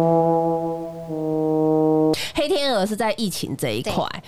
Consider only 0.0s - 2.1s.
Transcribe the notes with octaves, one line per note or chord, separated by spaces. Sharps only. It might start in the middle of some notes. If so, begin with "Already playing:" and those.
Already playing: E3
D#3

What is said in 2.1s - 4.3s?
黑天鹅是在疫情这一块